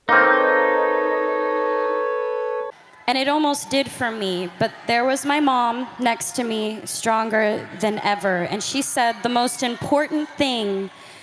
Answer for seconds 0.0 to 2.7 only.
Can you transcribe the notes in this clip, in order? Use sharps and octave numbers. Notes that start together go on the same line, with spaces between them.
A#3 C4 D#4 A4 B4 C#5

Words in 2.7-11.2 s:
And it almost did for me, but there was my mom next to me, stronger than ever. And she said, The most important thing